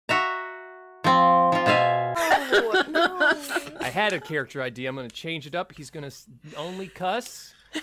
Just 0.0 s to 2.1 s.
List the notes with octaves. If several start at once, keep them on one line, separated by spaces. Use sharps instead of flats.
F#4 E5 A#5
F3 C4
F3 F4
B2 F4 E5 F5 G#5